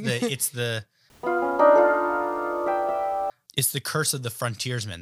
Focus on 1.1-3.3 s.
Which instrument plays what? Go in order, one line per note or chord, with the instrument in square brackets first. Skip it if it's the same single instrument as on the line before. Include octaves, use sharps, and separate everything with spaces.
[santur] B3 F4
C#4
D4 D#4 D5
F4 A4
E5 G5
E5